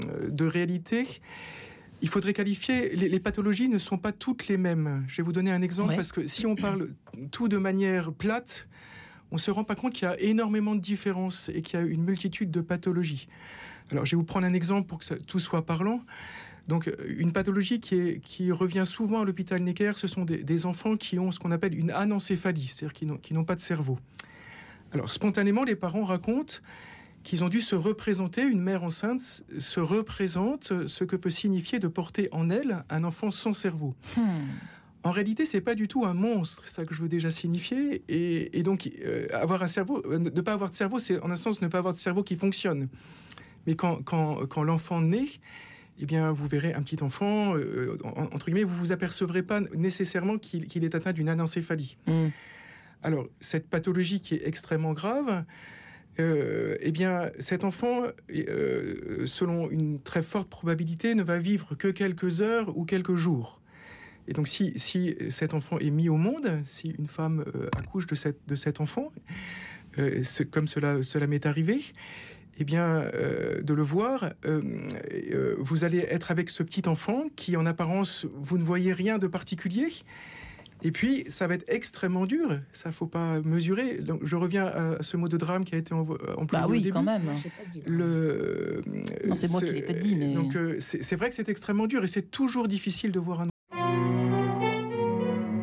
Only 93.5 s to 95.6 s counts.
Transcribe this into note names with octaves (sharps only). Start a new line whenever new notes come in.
B2 F#3 F4
G4
A4
A2 F#3 A#4
B4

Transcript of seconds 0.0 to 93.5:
de réalités il faudrait qualifier, les, pathologies ne sont pas toutes les mêmes. Je vais vous donner un exemple parce que si on parle tout de manière plate, on se rend pas compte qu'il y a énormément de différences et qu'il y a une multitude de pathologies. Alors, je vais vous prendre un exemple pour que ça, tout soit parlant. Donc, une pathologie qui, est, qui revient souvent à l'hôpital Necker, ce sont des, enfants qui ont ce qu'on appelle une anencéphalie, c'est-à-dire qui n'ont pas de cerveau. Alors, spontanément, les parents racontent qu'ils ont dû se représenter, une mère enceinte se représente ce que peut signifier de porter en elle un enfant sans cerveau. Hmm. En réalité, c'est pas du tout un monstre, ça que je veux déjà signifier. Et, donc, euh, avoir un cerveau, euh, ne pas avoir de cerveau, c'est en un sens ne pas avoir de cerveau qui fonctionne. Mais quand, quand, quand l'enfant naît, eh bien, vous verrez un petit enfant, euh, entre guillemets, vous vous apercevrez pas nécessairement qu'il est atteint d'une anencéphalie. Hmm. Alors, cette pathologie qui est extrêmement grave, euh, eh bien, cet enfant, euh, selon une très forte probabilité, ne va vivre que quelques heures ou quelques jours. Et donc, si, si cet enfant est mis au monde, si une femme euh, accouche de, de cet enfant, comme cela, cela m'est arrivé, eh bien, de le voir, vous allez être avec ce petit enfant qui, en apparence, vous ne voyez rien de particulier, et puis, ça va être extrêmement dur. Ça, faut pas mesurer. Donc, je reviens à ce mot de drame qui a été employé bah oui, au début. quand même. Le... Non, c'est moi qui l'ai peut-être dit, mais... Donc, euh, c'est vrai que c'est extrêmement dur et c'est toujours difficile de voir un